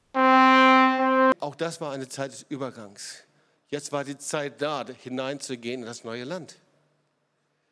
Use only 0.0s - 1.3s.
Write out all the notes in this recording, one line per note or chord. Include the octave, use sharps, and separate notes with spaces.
C4
C4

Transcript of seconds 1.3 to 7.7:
Auch das war eine Zeit des Übergangs. Jetzt war die Zeit da, hineinzugehen in das neue Land.